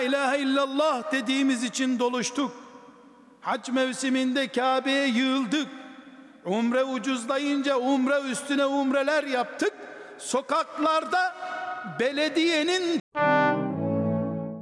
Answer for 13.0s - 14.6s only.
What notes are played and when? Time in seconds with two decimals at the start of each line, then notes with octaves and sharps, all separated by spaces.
13.16 C3 D#3 G3 C4 D4
13.74 G#2 E3 A3 C#4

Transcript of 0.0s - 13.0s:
ilahe illallah dediğimiz için doluştuk. Hac mevsiminde Kabe'ye yığıldık. Umre ucuzlayınca umre üstüne umreler yaptık. Sokaklarda belediyenin